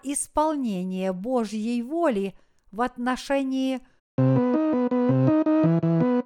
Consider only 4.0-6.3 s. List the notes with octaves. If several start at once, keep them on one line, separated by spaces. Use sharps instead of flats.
C3
B3
D#4
B3
B3
C3
D#4
D#4
E3
E3
B3